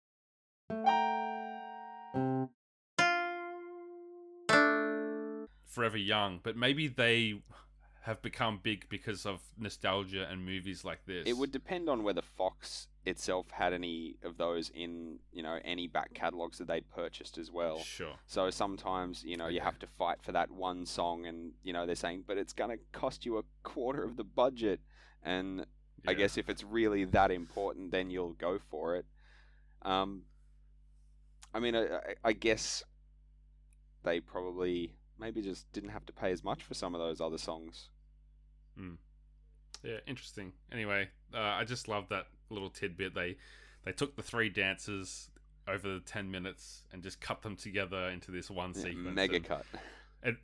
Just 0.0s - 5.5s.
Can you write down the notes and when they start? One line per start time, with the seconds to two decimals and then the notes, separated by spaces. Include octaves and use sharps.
0.70 A3
0.84 F#5 G5 A#5
2.14 C3 C4
2.99 F4
4.49 A3 D4